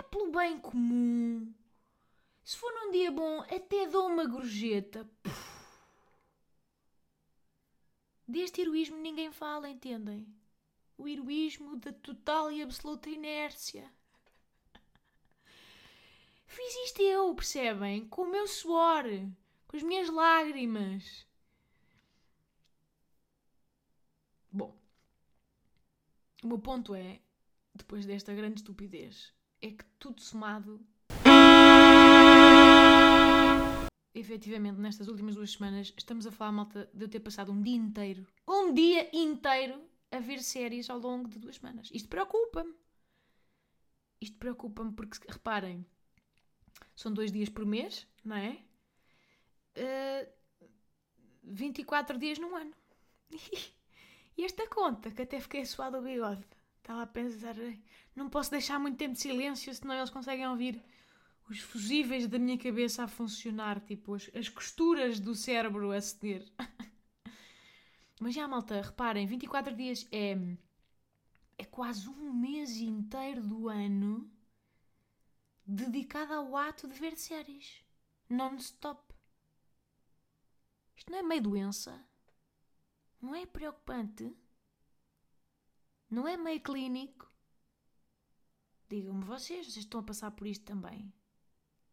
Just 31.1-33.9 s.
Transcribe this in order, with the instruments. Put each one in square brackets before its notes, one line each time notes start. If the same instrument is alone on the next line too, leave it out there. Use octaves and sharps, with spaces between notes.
[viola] C#4 E4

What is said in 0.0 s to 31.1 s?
pelo bem comum. Se for num dia bom, até dou uma gorjeta. Puf. Deste heroísmo ninguém fala, entendem? O heroísmo da total e absoluta inércia. Fiz isto eu, percebem? Com o meu suor, com as minhas lágrimas. Bom, o meu ponto é, depois desta grande estupidez, é que tudo somado,